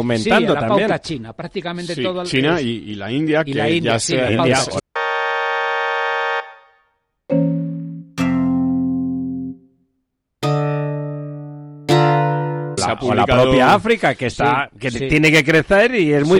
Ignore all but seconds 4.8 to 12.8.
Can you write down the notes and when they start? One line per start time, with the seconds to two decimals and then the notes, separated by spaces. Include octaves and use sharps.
4.96 A#4 C#5 D#5 G5 A5
7.30 E3 A#3 C#4 C5 C#5
8.18 F2 C3 C4 E5 F5
10.43 D3 D#5
11.89 D3 F4 B4 A#5